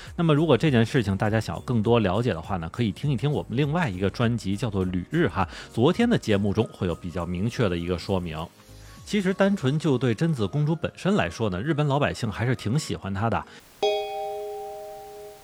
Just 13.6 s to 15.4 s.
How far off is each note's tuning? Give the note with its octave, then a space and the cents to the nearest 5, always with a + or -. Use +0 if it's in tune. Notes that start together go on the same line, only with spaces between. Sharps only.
G#4 +0 D#5 +5 G5 +0